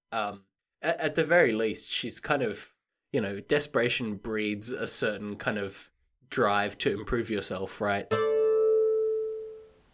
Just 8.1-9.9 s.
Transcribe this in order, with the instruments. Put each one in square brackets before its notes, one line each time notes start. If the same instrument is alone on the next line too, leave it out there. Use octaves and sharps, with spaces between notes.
[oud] A4 C5 D5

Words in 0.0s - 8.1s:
Um, at, at the very least, she's kind of, you know, desperation breeds a certain kind of drive to improve yourself, right?